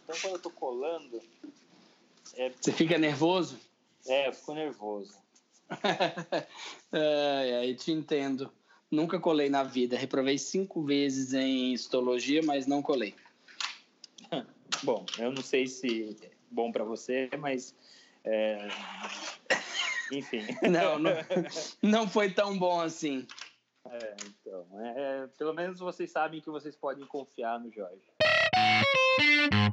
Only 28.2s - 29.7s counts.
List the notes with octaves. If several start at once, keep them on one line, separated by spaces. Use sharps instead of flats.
D#5 E5
A2 F#5
C#5
C5
D4
G#2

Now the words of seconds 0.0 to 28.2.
Então quando eu tô colando, Você fica nervoso? é, eu fico nervoso. Ai, ai, te entendo. Nunca colei na vida. Reprovei cinco vezes em histologia, mas não colei. Bom, eu não sei se é bom para você, mas. é, Enfim. Não, não, não foi tão bom assim. É, então, é, pelo menos vocês sabem que vocês podem confiar no Jorge.